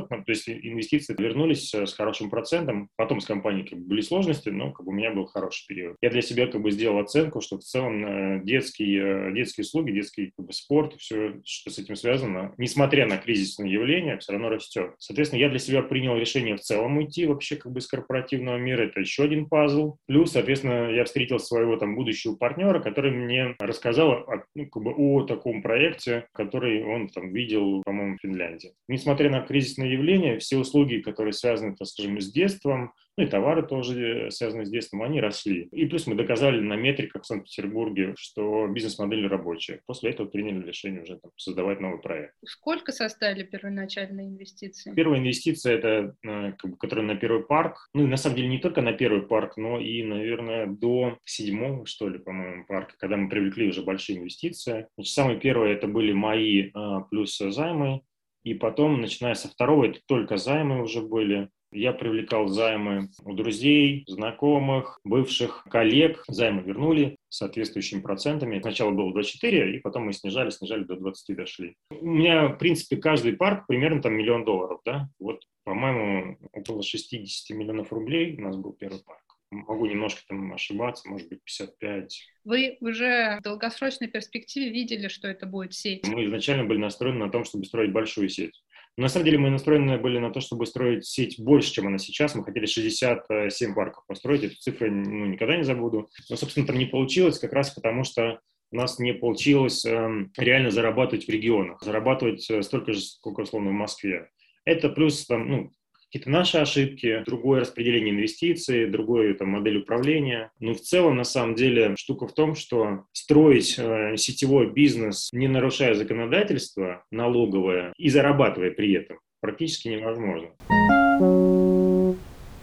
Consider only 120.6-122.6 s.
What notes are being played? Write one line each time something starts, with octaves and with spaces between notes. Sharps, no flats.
A#1 G#3 A#5
C#4 F5
F#3